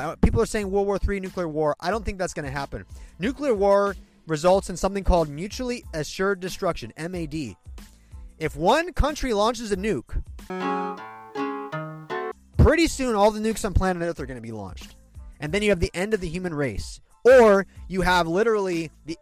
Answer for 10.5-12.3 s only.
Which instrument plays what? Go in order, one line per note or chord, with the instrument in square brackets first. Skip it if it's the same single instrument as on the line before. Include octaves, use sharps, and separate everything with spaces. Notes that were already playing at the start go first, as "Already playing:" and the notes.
Already playing: [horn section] F#3
[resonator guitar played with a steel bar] G#3 C#4 G#4
A2
G#3 C#4 G#4
D#3
A3 C4 F#4 A4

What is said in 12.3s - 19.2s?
pretty soon all the nukes on planet Earth are going to be launched, and then you have the end of the human race or you have literally the